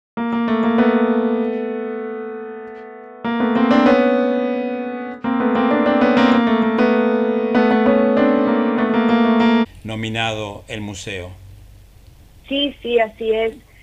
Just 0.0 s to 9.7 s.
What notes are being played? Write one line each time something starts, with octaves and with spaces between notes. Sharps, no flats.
A#3
A#3
A3
A#3
A3 B3
A#3
A3 B3
A#3 C4
C4 D4
B3 C#4
A#3 C4
A3 B3
A#3 C4
C4 D4
C4 D4
B3 C#4
A#3 C4
A#3
A3
A#3
A3 B3
A3 B3
A3 B3
B3 C#4
C4 D4
A#3
A3 B3
A3
A#3
A#3
A3
A#3